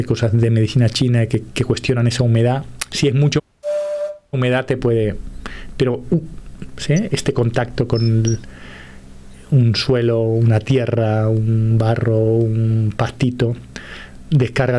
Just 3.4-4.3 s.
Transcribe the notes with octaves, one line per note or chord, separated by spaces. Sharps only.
D5